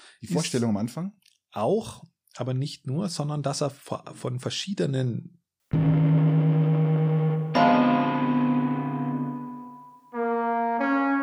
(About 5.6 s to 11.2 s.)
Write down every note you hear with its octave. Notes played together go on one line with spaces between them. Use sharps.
D#3 E3 C#4
D3 F3 G#3 B3 C4 B5
A#3
C#4